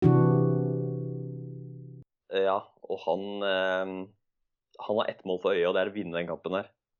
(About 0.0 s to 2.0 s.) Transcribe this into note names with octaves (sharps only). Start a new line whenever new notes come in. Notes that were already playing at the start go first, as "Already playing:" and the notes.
C3 E3 D4 F#4